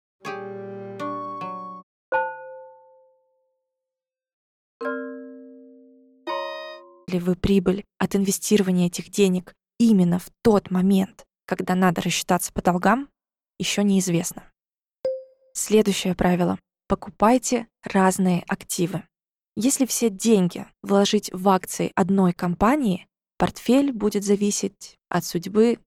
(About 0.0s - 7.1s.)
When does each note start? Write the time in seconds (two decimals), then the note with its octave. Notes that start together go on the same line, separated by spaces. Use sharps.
0.25 A#2 G3 G4 G#4 C#5
0.99 D4 C#6
1.41 F#3
2.12 C5 A5
4.81 C4 A#4 D5 C6 F6
6.27 F4 C#5 D#5 A#5 C6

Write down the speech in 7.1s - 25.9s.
ли вы прибыль от инвестирования этих денег именно в тот момент, когда надо рассчитаться по долгам, еще неизвестно. Следующее правило. Покупайте разные активы. Если все деньги вложить в акции одной компании, портфель будет зависеть от судьбы